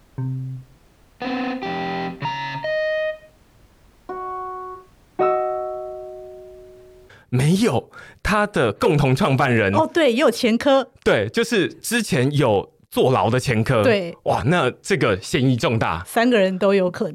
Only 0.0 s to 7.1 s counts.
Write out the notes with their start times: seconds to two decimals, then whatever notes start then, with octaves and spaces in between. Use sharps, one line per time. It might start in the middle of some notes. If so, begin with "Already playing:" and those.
0.18 C3
1.22 B3 C4
1.63 F2 G4
2.22 C#3 A#5
2.64 D#5
4.09 F#4
5.19 F#4 D#5 E6